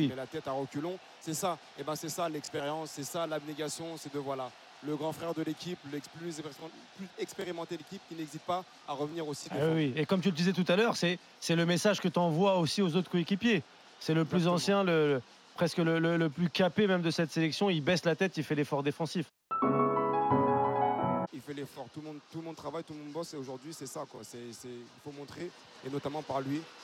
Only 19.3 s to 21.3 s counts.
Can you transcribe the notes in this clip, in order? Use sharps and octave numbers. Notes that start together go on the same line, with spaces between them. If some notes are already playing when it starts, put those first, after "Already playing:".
E6
C#3 G#3 B3 E4 C#6
C#6
B5
G#5
B2 G#3 C#4 B5
G#5
B5
G#5
F#5
B2 F#3 B3 E4